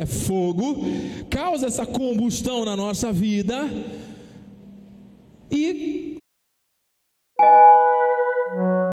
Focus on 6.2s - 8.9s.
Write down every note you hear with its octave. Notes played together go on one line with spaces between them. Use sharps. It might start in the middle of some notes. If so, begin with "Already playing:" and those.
B4 D#5 G#5
F#3